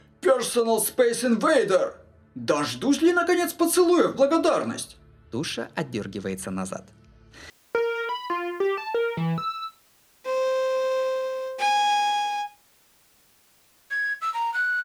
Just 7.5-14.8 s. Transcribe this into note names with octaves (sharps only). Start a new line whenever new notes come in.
A#4
A#4
B5
F4
G4
A5
A#4
E3
E6
C5
G#5
G#6
E6
A#5
F#6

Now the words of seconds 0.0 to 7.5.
Personal Space Invader! Дождусь ли наконец поцелуя в благодарность? Туша отдергивается назад.